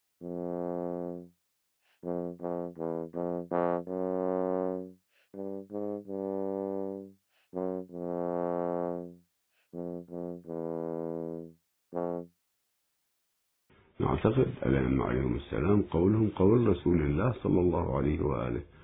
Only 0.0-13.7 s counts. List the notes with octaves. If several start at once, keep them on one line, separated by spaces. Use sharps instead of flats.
F2
F2
F2
E2
F2
F2
F#2
G2
G#2
G2
F#2
F2
F2
F2
E2
F2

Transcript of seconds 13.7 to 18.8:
نعتقد الأئمة عليهم السلام قولهم قول رسول الله صلى الله عليه وآله.